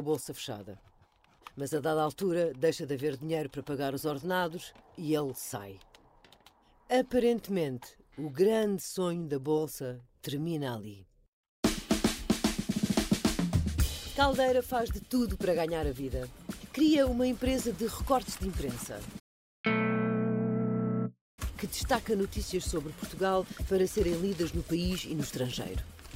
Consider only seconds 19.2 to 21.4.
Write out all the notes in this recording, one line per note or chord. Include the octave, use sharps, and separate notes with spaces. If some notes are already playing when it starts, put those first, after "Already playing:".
B1 A3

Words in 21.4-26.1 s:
que destaca notícias sobre Portugal para serem lidas no país e no estrangeiro